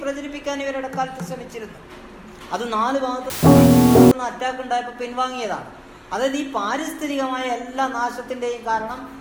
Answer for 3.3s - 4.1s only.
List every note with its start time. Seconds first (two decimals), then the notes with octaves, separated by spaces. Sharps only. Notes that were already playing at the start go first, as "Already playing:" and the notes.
3.43 E2 B2 A#3 C#4 F#4
3.95 B2 A#3 C#4 F#4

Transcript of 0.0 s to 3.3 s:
പ്രചരിപ്പിക്കാൻ ഇവരുടെ കാലത്ത് ശ്രമിച്ചിരുന്നു. അത് നാല് ഭാഗത്തു